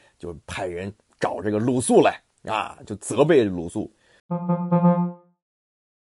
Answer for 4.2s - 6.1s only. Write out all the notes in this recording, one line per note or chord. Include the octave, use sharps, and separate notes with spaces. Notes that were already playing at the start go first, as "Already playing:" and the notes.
F3
F3
F3
F3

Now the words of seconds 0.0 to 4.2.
就派人找这个鲁肃来啊，就责备鲁肃，